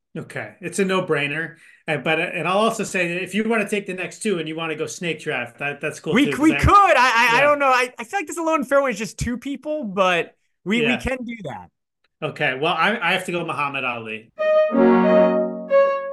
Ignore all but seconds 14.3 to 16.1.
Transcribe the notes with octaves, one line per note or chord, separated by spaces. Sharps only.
D#5
F#3 A#3 C#4
D#5
C#5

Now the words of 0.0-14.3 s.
Okay, it's a no-brainer. Uh, but uh, and I'll also say that if you want to take the next two and you want to go snake draft, that that's cool. We too, we could. I I, yeah. I, don't know. I, I feel like this alone fairway is just two people, but we yeah. we can do that. Okay, well, I, I have to go Muhammad Ali.